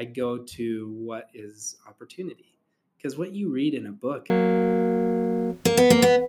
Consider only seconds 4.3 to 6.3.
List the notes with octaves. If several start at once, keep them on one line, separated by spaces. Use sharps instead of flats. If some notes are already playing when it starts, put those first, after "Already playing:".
Already playing: F#3 A#3
A#3
B3
A#3
B3